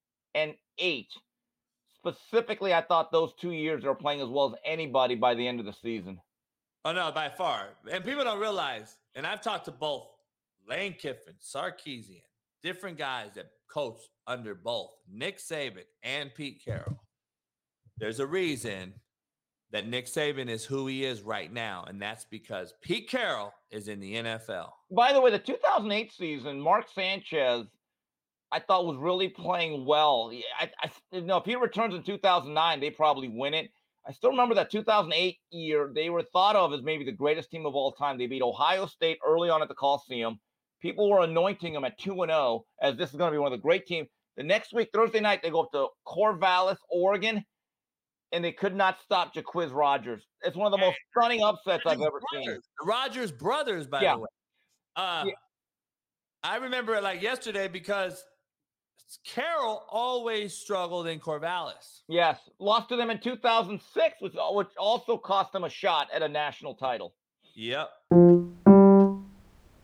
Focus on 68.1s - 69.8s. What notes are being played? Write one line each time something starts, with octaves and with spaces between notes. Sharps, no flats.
F3
G3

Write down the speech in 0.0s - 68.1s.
and eight. Specifically, I thought those two years they were playing as well as anybody by the end of the season. Oh no, by far. And people don't realize, and I've talked to both Lane Kiffin, Sarkisian, different guys that coach under both Nick Saban and Pete Carroll. There's a reason that Nick Saban is who he is right now, and that's because Pete Carroll is in the NFL. By the way, the 2008 season, Mark Sanchez, I thought was really playing well. I, I you know if he returns in 2009, they probably win it. I still remember that 2008 year. They were thought of as maybe the greatest team of all time. They beat Ohio State early on at the Coliseum. People were anointing them at 2 and 0 as this is going to be one of the great teams. The next week, Thursday night, they go up to Corvallis, Oregon, and they could not stop Jacquizz Rodgers. It's one of the most stunning upsets I've ever seen. The Rodgers brothers, by Yeah. the way. Uh, Yeah. I remember it like yesterday because Carroll always struggled in Corvallis. Yes, lost to them in 2006, which, which also cost them a shot at a national title. Yep.